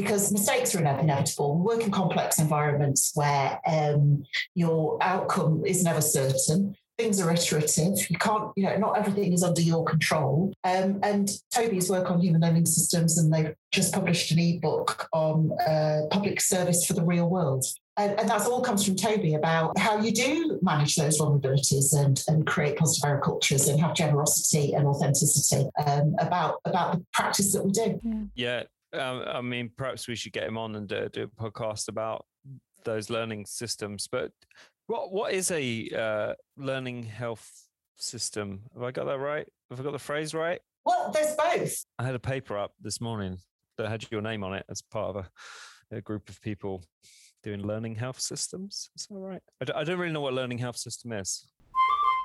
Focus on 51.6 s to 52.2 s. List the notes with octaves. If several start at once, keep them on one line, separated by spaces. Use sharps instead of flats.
C6
D6
C6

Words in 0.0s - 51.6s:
Because mistakes are inevitable. We work in complex environments where um, your outcome is never certain things are iterative. You can't, you know, not everything is under your control. Um, and Toby's work on human learning systems, and they've just published an ebook on uh, public service for the real world. And, and that's all comes from Toby about how you do manage those vulnerabilities and, and create positive error cultures and have generosity and authenticity um, about about the practice that we do. Yeah. yeah. Um, I mean, perhaps we should get him on and uh, do a podcast about those learning systems. But what what is a uh, learning health system? Have I got that right? Have I got the phrase right? Well, there's both. I had a paper up this morning that had your name on it as part of a, a group of people doing learning health systems. Is that right? I don't really know what learning health system is.